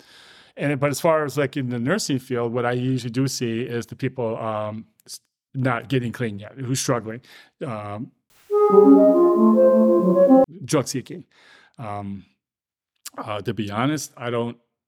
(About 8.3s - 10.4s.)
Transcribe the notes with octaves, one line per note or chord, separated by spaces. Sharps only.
G#4
G3
C#4
D#5
F4
A3
C5
A3
F4
F#3
C#5
C4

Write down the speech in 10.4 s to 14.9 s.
drug seeking. Um, uh, to be honest, I don't